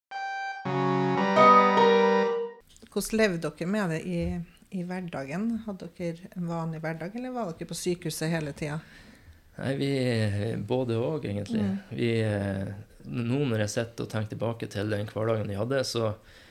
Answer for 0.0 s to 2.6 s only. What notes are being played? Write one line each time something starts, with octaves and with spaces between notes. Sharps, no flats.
G5
C#3 F#3
G3 B4 A#5
B3 D#5
A#4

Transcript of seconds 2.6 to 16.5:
hvordan levde dere med det i, i hverdagen? Hadde dere en vanlig hverdag, eller var dere på sykehuset hele tida? Nei, vi både òg, egentlig. Mm. Vi, nå når jeg sitter og tenker tilbake til den hverdagen vi hadde, så,